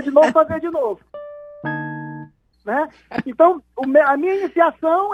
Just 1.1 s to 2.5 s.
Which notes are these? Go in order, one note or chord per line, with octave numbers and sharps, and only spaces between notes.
D5
D3 A#3 D#4 A5 G#6